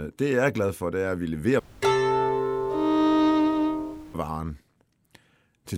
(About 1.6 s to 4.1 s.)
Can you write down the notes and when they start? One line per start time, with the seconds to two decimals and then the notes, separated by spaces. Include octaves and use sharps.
1.83 C3 A4
2.76 D#4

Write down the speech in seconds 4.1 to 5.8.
varen til